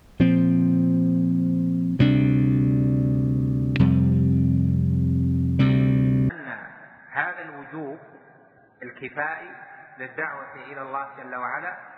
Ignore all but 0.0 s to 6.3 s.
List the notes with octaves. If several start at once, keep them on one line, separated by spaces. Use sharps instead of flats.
A#2 F3 C4
D2 C3 G3 D4
F2 C3 G3
D2 C3 G3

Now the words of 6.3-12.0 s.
أن هذا الوجوب الكفائي للدعوة إلى الله جل وعلا